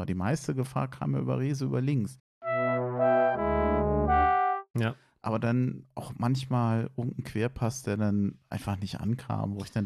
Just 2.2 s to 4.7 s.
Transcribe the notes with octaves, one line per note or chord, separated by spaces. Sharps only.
B2 E5
E5 G5
D2 G#3 E4
G4 F#5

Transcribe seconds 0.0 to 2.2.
Die meiste Gefahr kam ja über Rese über links.